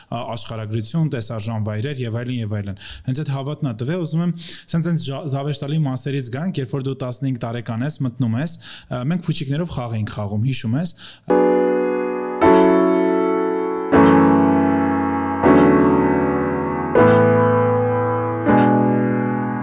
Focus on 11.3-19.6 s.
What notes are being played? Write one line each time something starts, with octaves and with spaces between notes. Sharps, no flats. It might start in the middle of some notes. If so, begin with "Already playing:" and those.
Already playing: F#3 B3 D4 G#4
F#3 C#4 E4 A4
F#2 E3 A3 C#4
E2 D3 F#3 A3 C#4
A2 E3 B3
B2 G#3 D4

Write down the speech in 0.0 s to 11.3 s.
աշխարհագրություն, տեսարժան վայրեր եւ այլն եւ այլն։ Հենց այդ հավատն է տվել, ուզում եմ սենց զավեշտալի մասերից գանք, երբ որ դու 15 տարեկան ես, մտնում ես, մենք փուչիկներով խաղ էինք խաղում, հիշում ես,